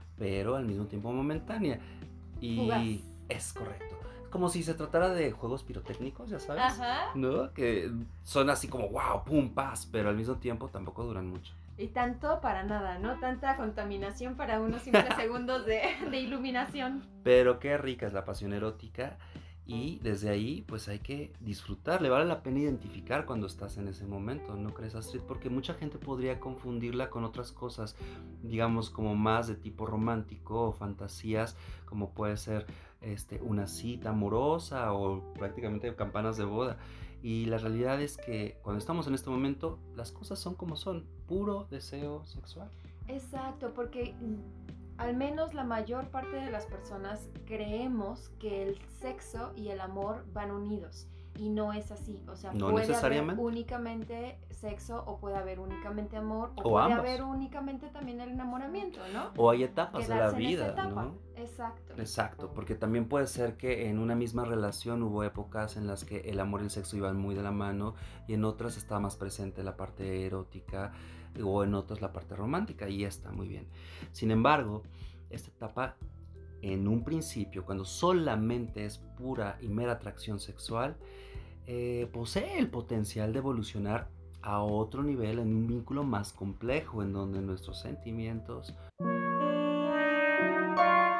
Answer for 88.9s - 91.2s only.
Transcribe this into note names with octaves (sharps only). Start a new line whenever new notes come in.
F3 A#3 C#5
D4
D#4
F#3 E4 F#4
F4 D5 F5 C#6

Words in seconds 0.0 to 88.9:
pero al mismo tiempo momentánea. Y es correcto. Como si se tratara de juegos pirotécnicos, ya sabes, ¿no? Que son así como wow, pum, paz, pero al mismo tiempo tampoco duran mucho. Y tanto para nada, ¿no? Tanta contaminación para unos simples segundos de, de iluminación. Pero qué rica es la pasión erótica y desde ahí pues hay que disfrutar, le vale la pena identificar cuando estás en ese momento, ¿no crees Astrid? Porque mucha gente podría confundirla con otras cosas, digamos como más de tipo romántico o fantasías, como puede ser este, una cita amorosa o prácticamente campanas de boda. Y la realidad es que cuando estamos en este momento las cosas son como son, puro deseo sexual. Exacto, porque al menos la mayor parte de las personas creemos que el sexo y el amor van unidos. Y no es así. O sea, puede haber únicamente sexo o puede haber únicamente amor o, puede haber únicamente también el enamoramiento, ¿no? O hay etapas de la vida, ¿no? Exacto. Exacto, porque también puede ser que en una misma relación hubo épocas en las que el amor y el sexo iban muy de la mano y en otras estaba más presente la parte erótica o en otras la parte romántica y está muy bien. Sin embargo, esta etapa en un principio, cuando solamente es pura y mera atracción sexual, eh, posee el potencial de evolucionar a otro nivel en un vínculo más complejo, en donde nuestros sentimientos